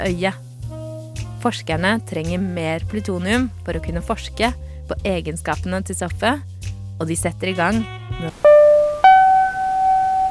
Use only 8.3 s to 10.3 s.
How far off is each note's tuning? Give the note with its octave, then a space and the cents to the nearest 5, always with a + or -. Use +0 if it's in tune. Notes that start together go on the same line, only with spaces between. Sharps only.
D5 +20
F#5 +45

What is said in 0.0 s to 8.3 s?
øyet. Forskerne trenger mer plutonium for å kunne forske på egenskapene til stoffet, og de setter i gang med